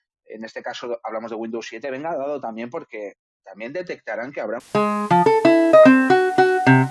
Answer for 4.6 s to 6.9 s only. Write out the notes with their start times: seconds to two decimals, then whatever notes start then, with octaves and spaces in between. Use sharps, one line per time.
4.75 G#3
5.10 F3
5.26 A4
5.45 E4
5.73 D#5
5.85 C4
6.10 F#4
6.38 F#4
6.66 C3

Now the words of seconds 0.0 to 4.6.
en este caso hablamos de Windows 7, venga dado también porque también detectarán que habrá